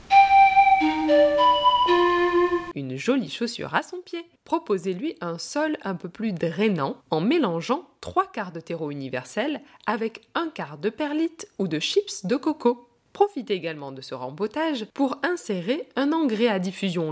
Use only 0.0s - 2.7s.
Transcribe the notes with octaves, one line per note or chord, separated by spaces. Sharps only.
G5
D#4
D5
B5
F4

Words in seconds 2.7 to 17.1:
une jolie chaussure à son pied, proposez-lui un sol un peu plus drainant en mélangeant trois quarts de terreau universel avec un quart de perlite ou de chips de coco. Profitez également de ce rempotage pour insérer un engrais à diffusion